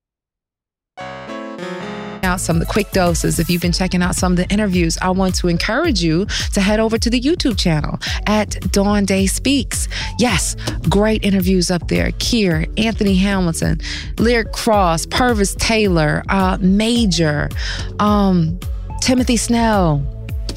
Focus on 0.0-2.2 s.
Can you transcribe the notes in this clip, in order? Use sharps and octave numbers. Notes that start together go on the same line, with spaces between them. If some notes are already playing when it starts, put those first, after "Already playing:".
C2 C#5 F#5
A3 C4 E4 C#5
F3 F#3
C2 F3 G#3